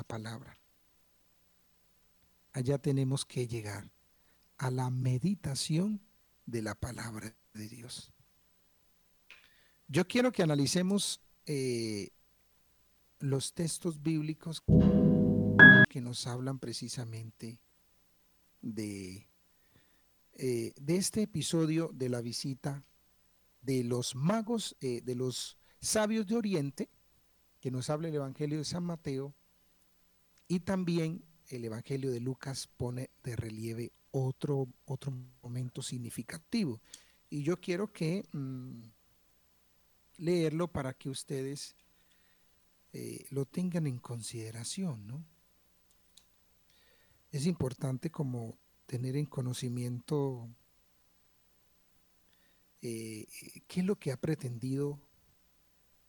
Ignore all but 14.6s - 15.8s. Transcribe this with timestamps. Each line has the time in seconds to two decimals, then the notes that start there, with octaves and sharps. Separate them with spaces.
14.68 G#1 G#2 E3 G3 B3
15.58 C3 D#3 G3 G#6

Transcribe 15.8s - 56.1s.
que nos hablan precisamente de, eh, de este episodio de la visita de los magos, eh, de los sabios de Oriente, que nos habla el Evangelio de San Mateo y también el Evangelio de Lucas pone de relieve otro, otro momento significativo. Y yo quiero que mm, leerlo para que ustedes eh, lo tengan en consideración, ¿no? Es importante como tener en conocimiento eh, qué es lo que ha pretendido